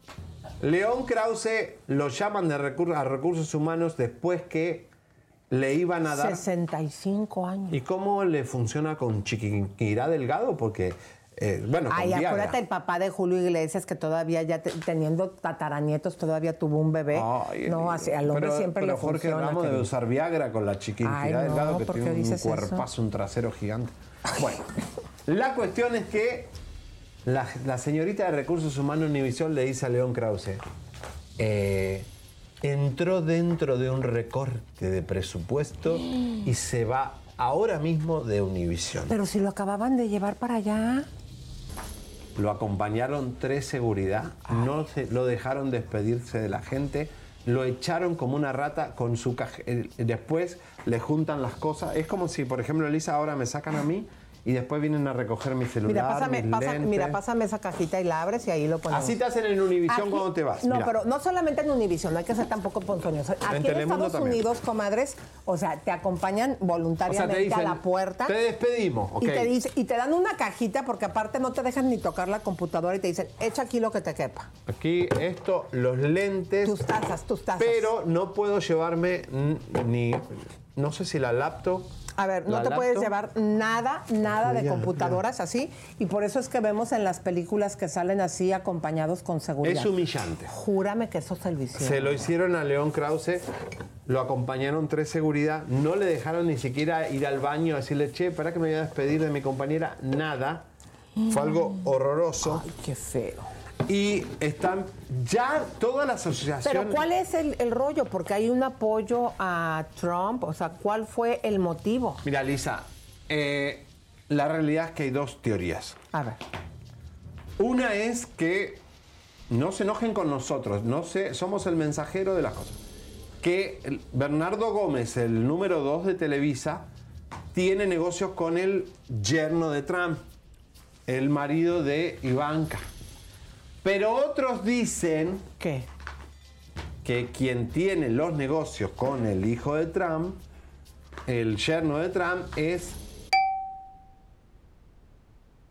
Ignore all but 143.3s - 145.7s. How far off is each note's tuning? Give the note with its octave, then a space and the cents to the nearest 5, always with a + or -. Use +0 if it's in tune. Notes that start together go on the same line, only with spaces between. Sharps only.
G5 -30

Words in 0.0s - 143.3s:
León Krause lo llaman de recur- a recursos humanos después que le iban a dar. 65 años. ¿Y cómo le funciona con Chiquinquirá Delgado? Porque, eh, bueno, Ay, acuérdate el papá de Julio Iglesias que todavía ya te- teniendo tataranietos todavía tuvo un bebé. Ay, no, así al hombre pero, siempre pero le Jorge funciona. Ramos debe usar Viagra con la Chiquinquirá Ay, no, Delgado que ¿por qué tiene un eso? cuerpazo, un trasero gigante. Bueno, la cuestión es que la, la señorita de Recursos Humanos Univisión le dice a León Krause, eh, entró dentro de un recorte de presupuesto y se va ahora mismo de Univisión. Pero si lo acababan de llevar para allá. Lo acompañaron tres seguridad, no se, lo dejaron despedirse de la gente, lo echaron como una rata con su caja. eh, Después le juntan las cosas. Es como si, por ejemplo, Elisa ahora me sacan a mí y después vienen a recoger mi celular. Mira, pásame, mis pasa- mira, pásame esa cajita y la abres y ahí lo ponemos. Así te hacen en Univisión cuando te vas. No, mira. pero no solamente en Univisión, no hay que ser tampoco ponzoñoso. Aquí en, Estados también. Unidos, comadres, o sea, te acompañan voluntariamente dicen, a la puerta. Te despedimos, ok. Y te, dice- y te dan una cajita porque aparte no te dejan ni tocar la computadora y te dicen, echa aquí lo que te quepa. Aquí esto, los lentes. Tus tazas, tus tazas. Pero no puedo llevarme ni. No sé si la laptop. A ver, no te puedes llevar nada, nada de computadoras así. Y por eso es que vemos en las películas que salen así acompañados con seguridad. Es humillante. Júrame que eso se lo hicieron. Se lo hicieron a León Krause, lo acompañaron tres seguridad, no le dejaron ni siquiera ir al baño a decirle, che, para que me voy a despedir de mi compañera, nada. Fue algo horroroso. Ay, qué feo. Y están ya toda la asociación. Pero ¿cuál es el, el rollo? Porque hay un apoyo a Trump. O sea, ¿cuál fue el motivo? Mira, Lisa, eh, la realidad es que hay dos teorías. A ver. Una es que no se enojen con nosotros, no sé, somos el mensajero de las cosas. Que Bernardo Gómez, el número dos de Televisa, tiene negocios con el yerno de Trump, el marido de Ivanka. Pero otros dicen ¿Qué? que quien tiene los negocios con el hijo de Trump, el yerno de Trump, es